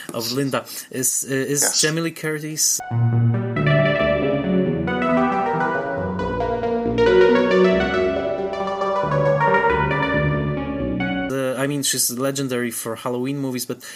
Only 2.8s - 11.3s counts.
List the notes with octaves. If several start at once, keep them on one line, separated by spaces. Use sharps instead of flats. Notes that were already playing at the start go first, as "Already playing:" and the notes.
Already playing: F#5
A#2
A#2
G3
D2 E5
D5
E5
G3
D5
E5
D2 D5
C#3
F#3
E2
B3 F#5
E5
B3
G4
G3 G4
A#4
E3
B4
C#3
F#2
A#1 B4
A#3
A#3
A#1
A#4
F#3 B4
A#4
B2
C#5
F#3 D5
E5
C#2
F#5
F#2 E5
G3
G3
D5
G3
D5
G3 D5
B4
D2
C#5
D3 C#5
A#4
G3
A#4
D2 B4
C#3 D5
D5
D2
D2
C#4
B1
C#4 F#5